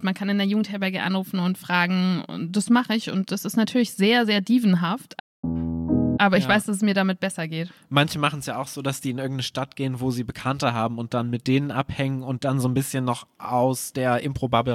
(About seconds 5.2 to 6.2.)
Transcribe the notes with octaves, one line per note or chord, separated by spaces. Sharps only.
E2
B2 G#3 B3 D#4